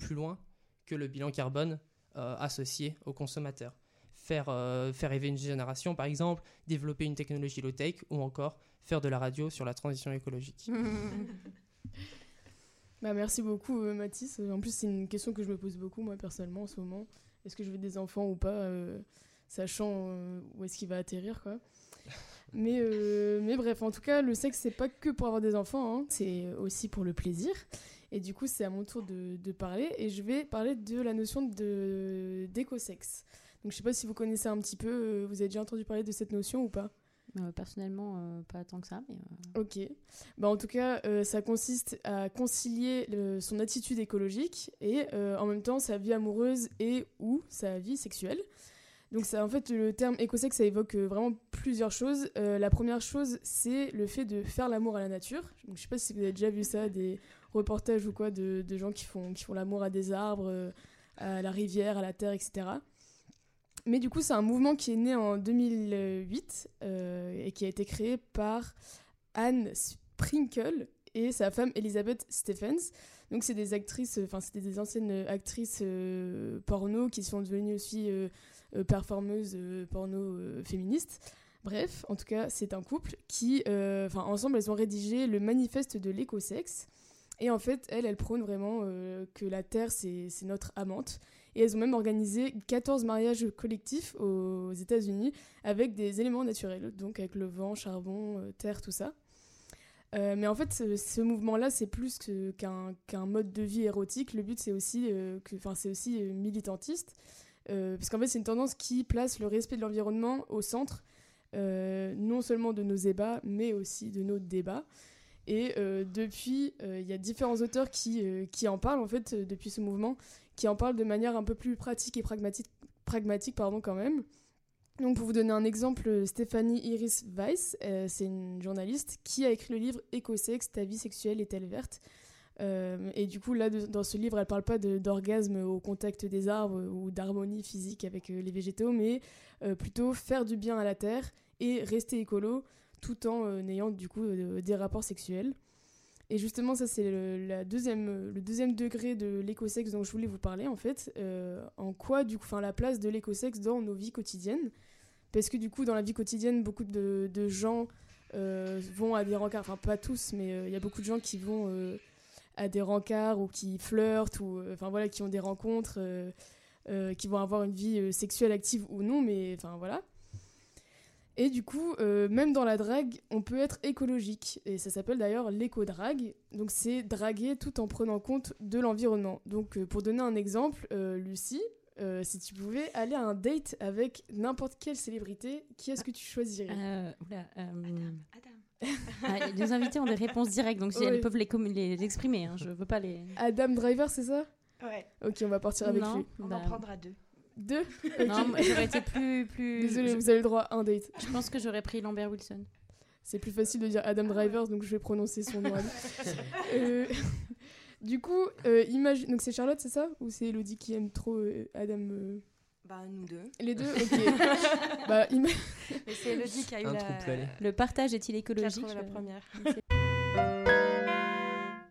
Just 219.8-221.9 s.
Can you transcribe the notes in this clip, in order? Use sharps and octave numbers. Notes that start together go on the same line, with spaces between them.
F2 B2 B4
G3 F5
E3 A3 D#4 B4 G#6
F4